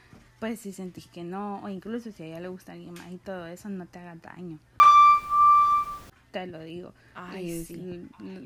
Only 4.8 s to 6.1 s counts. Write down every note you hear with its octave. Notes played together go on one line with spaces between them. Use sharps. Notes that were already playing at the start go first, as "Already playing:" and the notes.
Already playing: D6
D6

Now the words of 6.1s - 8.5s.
te lo digo. Ay, sí